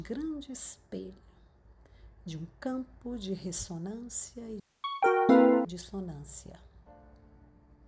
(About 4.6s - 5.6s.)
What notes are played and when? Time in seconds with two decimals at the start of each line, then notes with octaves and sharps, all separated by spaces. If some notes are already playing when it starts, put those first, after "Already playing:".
4.84 C#6
5.02 F#4 A#4 G5
5.29 A#3 C4 E4 A4 B4 F5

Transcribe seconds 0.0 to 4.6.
grande espelho de um campo de ressonância e